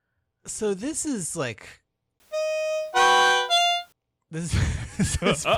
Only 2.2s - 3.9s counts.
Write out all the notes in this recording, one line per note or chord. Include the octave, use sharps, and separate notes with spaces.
D#5
F#4 B4 G5
F5